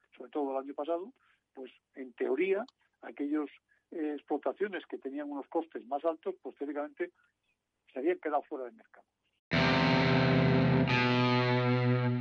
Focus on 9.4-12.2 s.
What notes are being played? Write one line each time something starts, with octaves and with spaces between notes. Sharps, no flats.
E2 C3
B2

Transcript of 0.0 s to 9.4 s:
sobre todo el año pasado, pues en teoría aquellos eh, explotaciones que tenían unos costes más altos, pues teóricamente se habían quedado fuera del mercado.